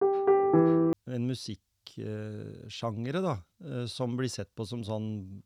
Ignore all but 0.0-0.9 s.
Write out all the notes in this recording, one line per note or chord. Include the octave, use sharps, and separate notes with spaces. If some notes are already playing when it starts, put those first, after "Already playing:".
G4
G4
E3